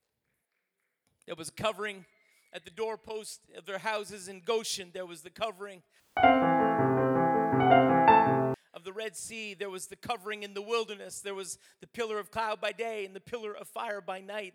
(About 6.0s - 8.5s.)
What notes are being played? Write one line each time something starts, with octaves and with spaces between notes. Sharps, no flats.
F#5
C4 F5
E3
A3
C3
C4
E3
A3
C3
F#5
C4 F5
E3
A3 A5
C3